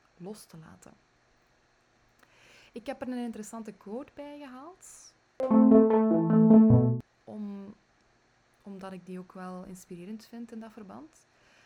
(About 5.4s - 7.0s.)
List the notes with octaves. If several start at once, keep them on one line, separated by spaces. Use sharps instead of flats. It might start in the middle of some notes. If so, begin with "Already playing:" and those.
Already playing: C4
A3
A3
A3
E3
A3
A3
B2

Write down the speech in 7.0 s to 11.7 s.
om, omdat ik die ook wel inspirerend vind in dat verband.